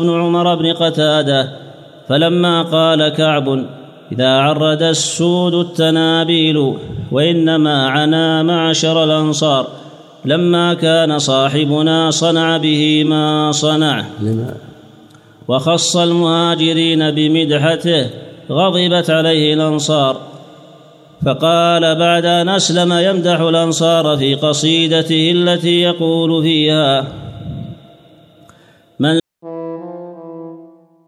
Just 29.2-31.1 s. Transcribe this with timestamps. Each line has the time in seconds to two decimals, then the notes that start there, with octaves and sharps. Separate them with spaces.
29.43 E3
29.78 F3
30.14 E3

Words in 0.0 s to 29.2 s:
بن عمر بن قتادة فلما قال كعب إذا عرد السود التنابيل وإنما عنا معشر الأنصار لما كان صاحبنا صنع به ما صنع وخص المهاجرين بمدحته غضبت عليه الأنصار فقال بعد أن أسلم يمدح الأنصار في قصيدته التي يقول فيها من